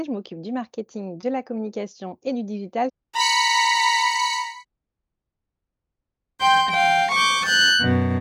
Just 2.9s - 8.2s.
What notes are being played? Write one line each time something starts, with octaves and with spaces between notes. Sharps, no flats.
A#5 B5 B6 C#7
G5 C6 G6
F5 G5
C#6 D6 G6
F#6 G6 A6
F#2 B2